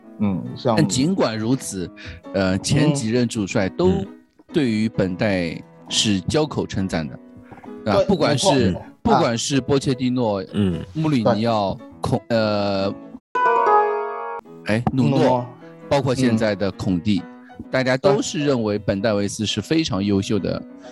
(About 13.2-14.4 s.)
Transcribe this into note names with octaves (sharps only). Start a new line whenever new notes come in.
B4
A#3
C#5
G#4